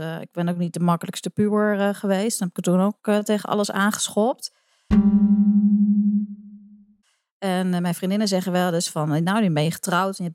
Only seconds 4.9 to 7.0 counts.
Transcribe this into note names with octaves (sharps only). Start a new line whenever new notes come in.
G3 G#3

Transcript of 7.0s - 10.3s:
En mijn vriendinnen zeggen wel dus van, nou nu ben je getrouwd en je hebt